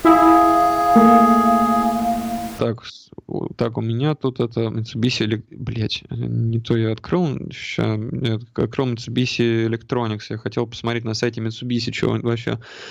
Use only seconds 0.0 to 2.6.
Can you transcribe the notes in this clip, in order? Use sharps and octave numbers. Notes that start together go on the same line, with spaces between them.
E4 G#4 F5
A3 A#3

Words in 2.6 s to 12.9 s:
Так, так, у меня тут это Mitsubishi... Блять, не то я открыл. Сейчас открыл Mitsubishi Electronics. Я хотел посмотреть на сайте Mitsubishi, что вообще